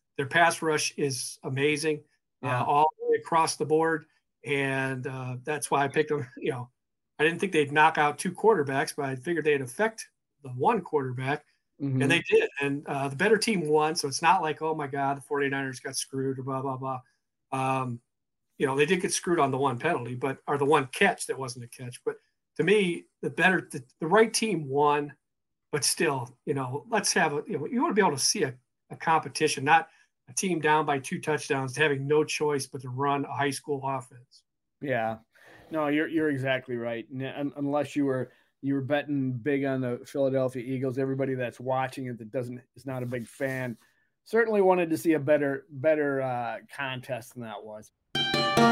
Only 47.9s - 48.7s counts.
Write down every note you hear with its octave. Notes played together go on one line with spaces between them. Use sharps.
G5
D5
A#3